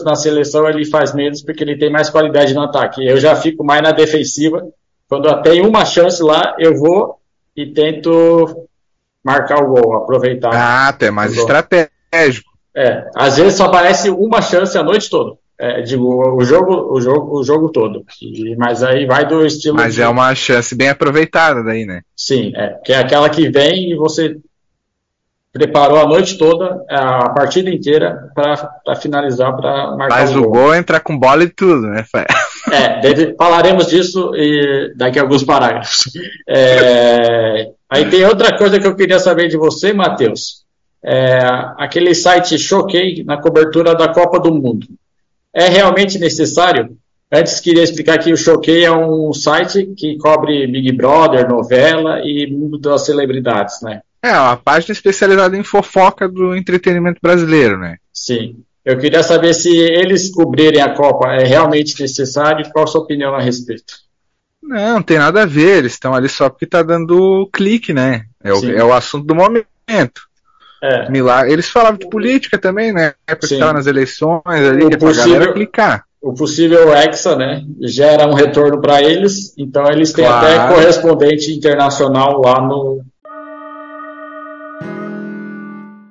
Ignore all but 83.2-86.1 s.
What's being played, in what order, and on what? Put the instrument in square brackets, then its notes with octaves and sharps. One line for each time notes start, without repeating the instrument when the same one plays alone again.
[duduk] D4 [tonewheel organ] D#5
[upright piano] E3 F#3 G#3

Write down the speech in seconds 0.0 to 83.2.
na seleção ele faz menos porque ele tem mais qualidade no ataque. Eu já fico mais na defensiva. Quando eu tenho uma chance lá, eu vou e tento marcar o gol, aproveitar. Ah, tu é mais estratégico. É, às vezes só aparece uma chance a noite toda. É, digo, o jogo, o jogo, o jogo todo. E- mas aí vai do estilo. Mas de- é uma chance bem aproveitada daí, né? Sim, é, que é aquela que vem e você preparou a noite toda, a partida inteira, para finalizar, para marcar Faz o gol, entra com bola e tudo, né? É, deve- falaremos disso e daqui a alguns parágrafos. É, aí tem outra coisa que eu queria saber de você, Matheus. É, aquele site Choquei na cobertura da Copa do Mundo. É realmente necessário? Antes queria explicar que o Choquei é um site que cobre Big Brother, novela e mundo das celebridades, né? É, uma página especializada em fofoca do entretenimento brasileiro, né? Sim. Eu queria saber se eles cobrirem a Copa é realmente necessário e qual a sua opinião a respeito. Não, não tem nada a ver, eles estão ali só porque tá dando clique, né? É o, é o assunto do momento. É, Milagre. Eles falavam de política também, né? Porque Sim. estava nas eleições ali, O é possível- galera clicar. o possível Hexa, né, gera um retorno para eles, então eles têm Claro. até correspondente internacional lá no,